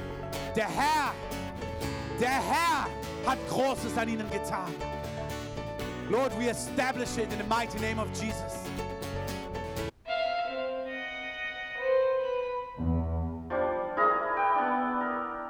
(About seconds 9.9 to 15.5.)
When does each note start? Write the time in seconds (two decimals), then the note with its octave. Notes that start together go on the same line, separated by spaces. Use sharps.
10.06 E5 F5
10.47 C4
10.88 D#5 F#5
11.77 B4 C5
12.18 B4 B5
12.76 E2
13.50 F3 G3 D4
13.97 E4 G#4 A#4 A#5
14.37 B4 G5
14.55 B3 D4
15.01 A#4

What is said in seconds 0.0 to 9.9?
der Herr, der Herr hat Großes an ihnen getan. Lord, we establish it in the mighty name of Jesus.